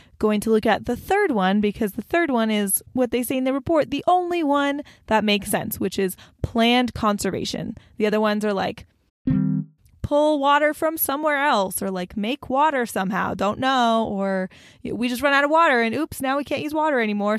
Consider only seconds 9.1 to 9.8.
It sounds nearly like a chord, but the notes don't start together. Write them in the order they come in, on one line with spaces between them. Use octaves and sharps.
C4 D3 G3 D#3